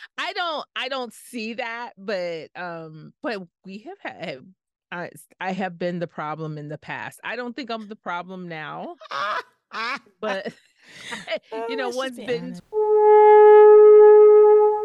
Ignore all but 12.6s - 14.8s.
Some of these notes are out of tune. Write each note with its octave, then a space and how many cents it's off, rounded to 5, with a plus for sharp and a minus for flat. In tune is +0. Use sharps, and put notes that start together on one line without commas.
G#4 +30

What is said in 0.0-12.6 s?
I don't I don't see that, but um but we have had I, I have been the problem in the past. I don't think I'm the problem now. but you know, once bitten, honest.